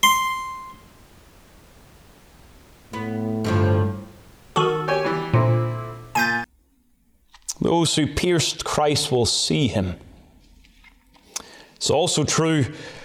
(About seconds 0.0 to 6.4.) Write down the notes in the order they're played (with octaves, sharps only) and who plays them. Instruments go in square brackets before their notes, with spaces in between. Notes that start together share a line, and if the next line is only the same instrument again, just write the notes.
[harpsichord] C6
[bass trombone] A2 [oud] B3
[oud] G2 D3 F3
[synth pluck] D#3 F#4 [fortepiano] A4
[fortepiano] G4 C#5 G#5
E3 G3
[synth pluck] A#2 [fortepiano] D3 C4 E4
[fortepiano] A#2 [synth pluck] G#5 G6 A6